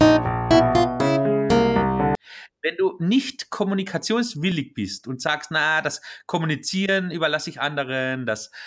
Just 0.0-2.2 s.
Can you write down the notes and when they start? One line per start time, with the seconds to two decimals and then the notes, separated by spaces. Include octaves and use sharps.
0.01 A#1 D#4
0.25 A#1
0.51 B2 E4
0.75 B2 F4
1.00 C#3 E4
1.25 G#3
1.50 C2 A#3
1.76 C2
2.00 D3